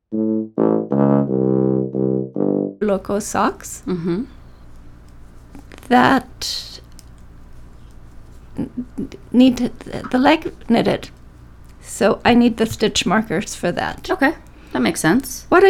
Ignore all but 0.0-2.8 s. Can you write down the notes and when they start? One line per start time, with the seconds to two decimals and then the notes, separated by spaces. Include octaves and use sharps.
0.12 A2
0.57 A1
0.91 C#2
1.28 C2
1.93 C2
2.35 G1